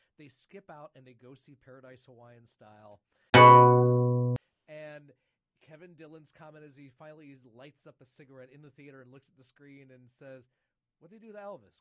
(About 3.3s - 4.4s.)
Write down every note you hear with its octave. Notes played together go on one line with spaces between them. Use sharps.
B2 B4 F#5